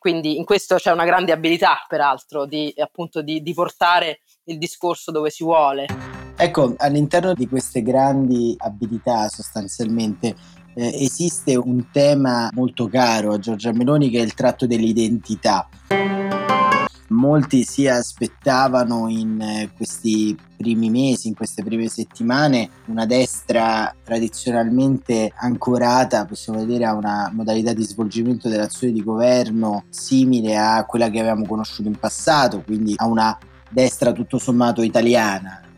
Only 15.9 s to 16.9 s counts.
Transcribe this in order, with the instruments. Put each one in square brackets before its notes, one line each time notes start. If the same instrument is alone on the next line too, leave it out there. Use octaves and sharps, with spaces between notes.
[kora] G3
D4
C4
C#5